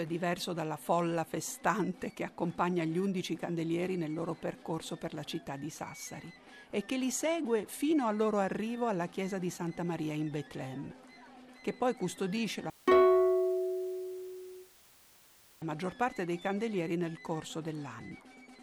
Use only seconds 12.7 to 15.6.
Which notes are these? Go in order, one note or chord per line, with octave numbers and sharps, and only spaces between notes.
F#4 E5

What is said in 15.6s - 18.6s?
maggior parte dei candelieri nel corso dell'anno.